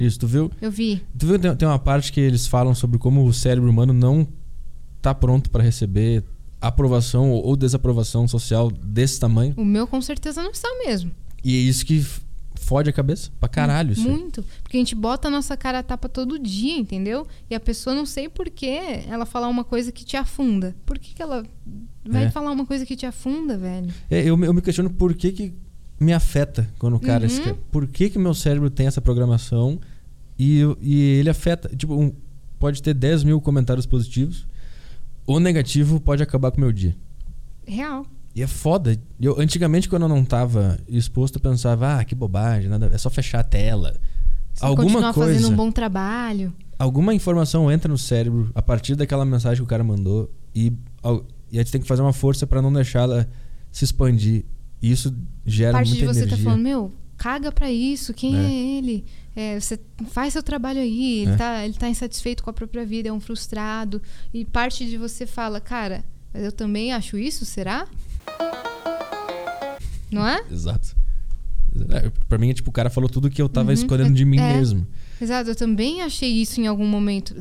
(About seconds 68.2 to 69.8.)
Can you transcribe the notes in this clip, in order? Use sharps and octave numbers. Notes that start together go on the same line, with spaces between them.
D#5
E4
B3
A#4
E4
D5
G#4
F3
F5
C#4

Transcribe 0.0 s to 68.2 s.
Isso, tu viu? Eu vi. Tu viu que tem, tem uma parte que eles falam sobre como o cérebro humano não tá pronto para receber aprovação ou desaprovação social desse tamanho. O meu com certeza não está mesmo. E é isso que fode a cabeça pra caralho. Isso. aí. Muito. Porque a gente bota a nossa cara a tapa todo dia, entendeu? E a pessoa não sei por que ela falar uma coisa que te afunda. Por que, que ela vai É. falar uma coisa que te afunda, velho? É, eu, me- eu me questiono por que, que me afeta quando o cara Uhum. escreve. Por que, que meu cérebro tem essa programação e, eu- e ele afeta. Tipo, um- pode ter 10 mil comentários positivos. O negativo pode acabar com o meu dia. Real. E é foda. Eu, antigamente, quando eu não tava exposto, eu pensava, ah, que bobagem, nada, é só fechar a tela. Você alguma continuar coisa, fazendo um bom trabalho. alguma informação entra no cérebro a partir daquela mensagem que o cara mandou e, e a gente tem que fazer uma força pra não deixá-la se expandir. E isso gera Parte muita de você energia. tá falando, meu, caga pra isso, quem É. é, ele? É, você faz seu trabalho aí, ele, É. tá, ele tá insatisfeito com a própria vida, é um frustrado. E parte de você fala, cara, mas eu também acho isso, será?